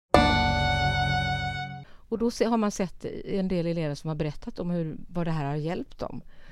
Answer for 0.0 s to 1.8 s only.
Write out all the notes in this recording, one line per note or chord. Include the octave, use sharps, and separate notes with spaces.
G1 D2 C#3 F#3 A#3 D4 F#5